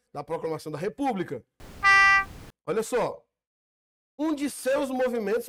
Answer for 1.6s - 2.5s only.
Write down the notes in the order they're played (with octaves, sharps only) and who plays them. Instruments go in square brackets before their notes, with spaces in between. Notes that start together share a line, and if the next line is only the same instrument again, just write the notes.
[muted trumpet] G4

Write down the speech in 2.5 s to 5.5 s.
Olha só, um de seus movimentos